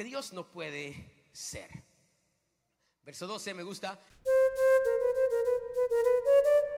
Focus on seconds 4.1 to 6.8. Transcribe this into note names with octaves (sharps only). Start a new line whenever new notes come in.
C5
C5
A#4
B4
C5
A#4
B4
B4
A#4
B4
C#5
D5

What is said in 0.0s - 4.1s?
Dios no puede ser. Verso 12 me gusta